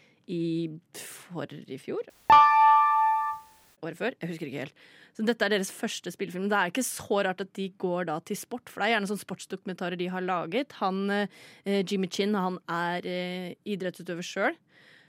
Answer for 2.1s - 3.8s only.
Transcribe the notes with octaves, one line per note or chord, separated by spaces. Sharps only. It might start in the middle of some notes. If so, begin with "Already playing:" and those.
A5 D6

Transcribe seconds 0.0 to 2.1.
i forrige fjor?